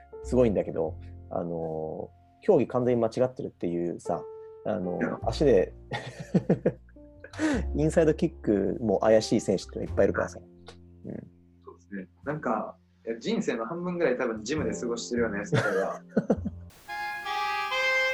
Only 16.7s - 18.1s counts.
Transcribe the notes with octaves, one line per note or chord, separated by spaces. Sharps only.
F4 G#5
G4 G#4
C5 C6